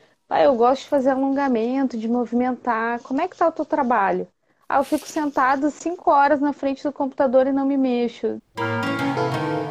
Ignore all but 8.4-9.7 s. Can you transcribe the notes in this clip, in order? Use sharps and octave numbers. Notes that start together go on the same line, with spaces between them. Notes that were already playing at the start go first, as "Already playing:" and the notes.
A2 A#3 B5 F6
E3 C#4 C#5
C3 B3 C#4
E4 A4 B4 F5
D3 D#3 D#4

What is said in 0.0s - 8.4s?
Ah, eu gosto de fazer alongamento, de movimentar. Como é que tá o teu trabalho? Ah, eu fico sentado cinco horas na frente do computador e não me mexo.